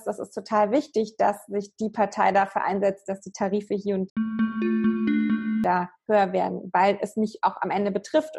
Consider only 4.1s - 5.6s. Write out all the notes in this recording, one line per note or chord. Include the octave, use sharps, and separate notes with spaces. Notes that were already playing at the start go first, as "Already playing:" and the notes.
A3
A3
F4
A3
D4
A3